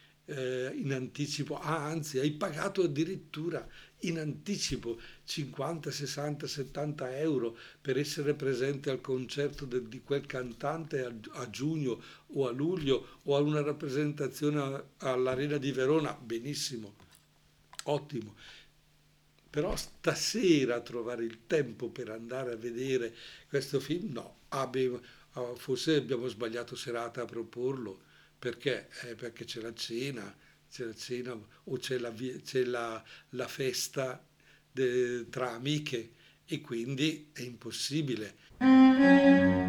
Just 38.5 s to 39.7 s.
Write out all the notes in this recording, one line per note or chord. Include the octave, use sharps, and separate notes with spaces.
C4
F#3 C#4
F#2